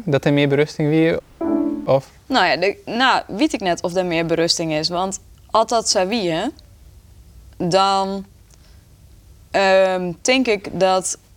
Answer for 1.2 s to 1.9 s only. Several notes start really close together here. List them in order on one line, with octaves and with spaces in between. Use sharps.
E4 D4 A3 C#4